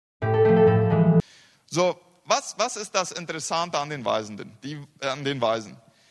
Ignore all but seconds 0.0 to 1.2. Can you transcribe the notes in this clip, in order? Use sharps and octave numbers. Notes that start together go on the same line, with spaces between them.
A2 G4
A4
F3 A3 G4
A4
A2 A4
E3 G#3